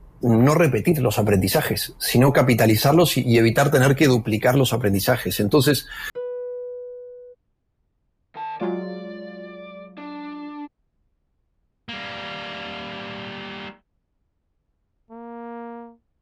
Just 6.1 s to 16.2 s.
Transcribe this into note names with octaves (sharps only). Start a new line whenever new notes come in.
B4
D#3 A5
F#3 G#3 F4 D5
D4
G3 A#3
A#3